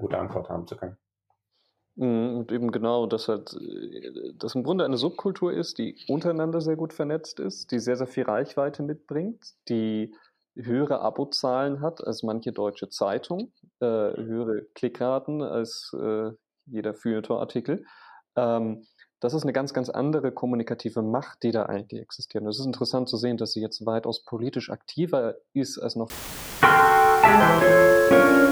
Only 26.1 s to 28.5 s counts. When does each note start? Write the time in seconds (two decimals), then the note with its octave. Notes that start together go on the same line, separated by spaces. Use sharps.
26.63 F#4 A4 G5 C6 F6
27.24 G#3 G4 E5 A5
27.40 E3 C5
27.61 F4 A4 C#5
28.11 C#4 D4 F4 A#4 C#5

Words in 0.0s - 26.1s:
gute Antwort haben zu können. Mhm, und eben genau, dass halt, das im Grunde eine Subkultur ist, die untereinander sehr gut vernetzt ist, die sehr, sehr viel Reichweite mitbringt, die höhere Abozahlen hat als manche deutsche Zeitung, äh, höhere Klickraten als äh, jeder Feuilleton-Artikel. Ähm, das ist eine ganz, ganz andere kommunikative Macht, die da eigentlich existiert. Und es ist interessant zu sehen, dass sie jetzt weitaus politisch aktiver ist als noch